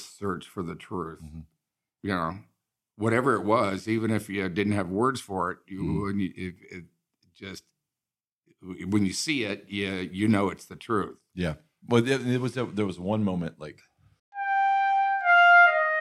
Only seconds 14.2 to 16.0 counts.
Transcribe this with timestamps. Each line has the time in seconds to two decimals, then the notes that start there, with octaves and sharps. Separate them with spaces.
14.35 G5
15.23 F5
15.68 D#5